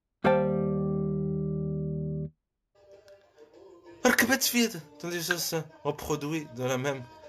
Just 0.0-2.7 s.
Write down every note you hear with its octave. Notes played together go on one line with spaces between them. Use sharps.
D#2 G3 C5 F5 G5 A5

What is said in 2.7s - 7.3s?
ركبت فيا تندي برودوي دو لا ميم